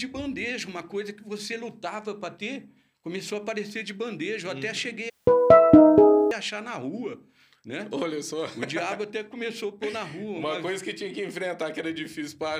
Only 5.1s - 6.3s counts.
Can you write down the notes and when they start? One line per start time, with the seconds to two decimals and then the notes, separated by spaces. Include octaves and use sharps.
5.27 B4
5.50 E5
5.73 D#4
5.98 G#4